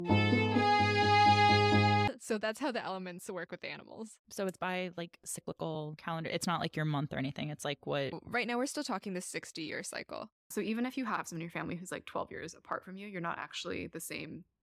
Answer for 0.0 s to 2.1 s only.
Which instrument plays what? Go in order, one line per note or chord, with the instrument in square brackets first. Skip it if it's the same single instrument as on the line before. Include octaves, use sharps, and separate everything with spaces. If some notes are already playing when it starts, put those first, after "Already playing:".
Already playing: [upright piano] F3
[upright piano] G#2 [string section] A4
[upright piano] B3
[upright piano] B3 [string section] G#4
[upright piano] G#2
G#2
G#2
G#2
G#2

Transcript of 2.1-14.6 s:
so that's how the elements work with animals. So it's by like cyclical calendar. It's not like your month or anything. It's like what. Right now, we're still talking the 60 year cycle. So even if you have someone in your family who's like 12 years apart from you, you're not actually the same